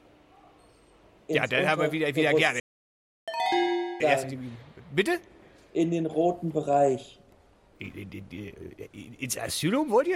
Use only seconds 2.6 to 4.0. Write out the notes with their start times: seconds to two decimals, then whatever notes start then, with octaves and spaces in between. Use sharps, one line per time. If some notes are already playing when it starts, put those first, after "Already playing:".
3.28 E5
3.34 A#5
3.40 F#5
3.46 G5
3.52 F4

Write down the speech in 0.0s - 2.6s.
Ja, Ins dann haben wir wieder, wieder gerne.